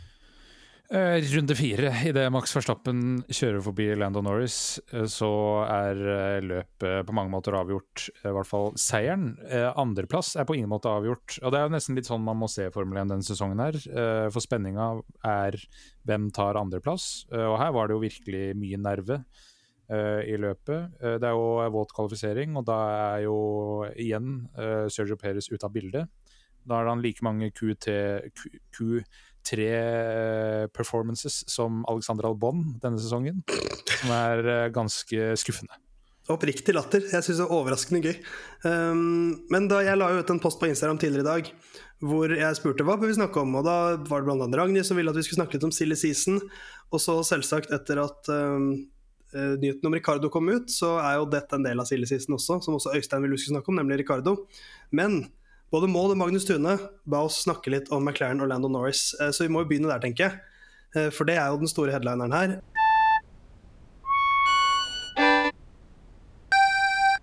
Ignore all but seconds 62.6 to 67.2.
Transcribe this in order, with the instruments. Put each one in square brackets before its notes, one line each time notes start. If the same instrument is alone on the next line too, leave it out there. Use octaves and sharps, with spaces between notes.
[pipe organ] A5
[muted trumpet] C#6
[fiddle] F#6
[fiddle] D4 B4 [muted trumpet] G5
[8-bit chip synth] G5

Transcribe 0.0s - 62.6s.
Uh, runde fire, idet Max Verstappen kjører forbi Lando Norris, uh, så er uh, løpet på mange måter avgjort. I hvert fall seieren. Andreplass er på ingen måte avgjort. Og det er jo nesten litt sånn man må se Formel 1 denne sesongen her. For spenninga er hvem tar andreplass. Og her var det jo virkelig mye nerve i løpet. Det er jo våt kvalifisering, og da er jo igjen Sergio Perez ute av bildet. Da er det han like mange QT, Q, Q tre eh, performances som Alexander Albon denne sesongen, som er eh, ganske skuffende. Oppriktig latter. Jeg syns det er overraskende gøy. Um, men da jeg la ut en post på Instagram tidligere i dag hvor jeg spurte hva bør vi snakke om, og da var det bl.a. Ragnhild som ville at vi skulle snakke litt om Silly Season. Og så selvsagt, etter at um, nyheten om Ricardo kom ut, så er jo dette en del av Silly Season også, som også Øystein ville vi skulle snakke om, nemlig Ricardo. Men både Maud og Magnus Tune ba oss snakke litt om McLaren og Lando Norris, eh, så vi må jo begynne der, tenker jeg. Eh, for det er jo den store headlineren her.